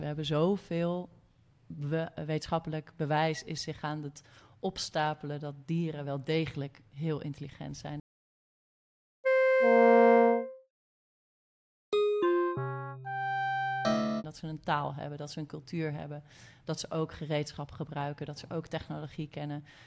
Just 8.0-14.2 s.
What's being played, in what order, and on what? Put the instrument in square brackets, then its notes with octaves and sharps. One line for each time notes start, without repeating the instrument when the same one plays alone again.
[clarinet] C5
[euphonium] A#3
[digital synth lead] G#4 [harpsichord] D#6
[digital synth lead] F4 [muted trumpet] C5
[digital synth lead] C3 [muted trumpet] C#4
[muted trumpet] G5
[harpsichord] D2 E4 D#5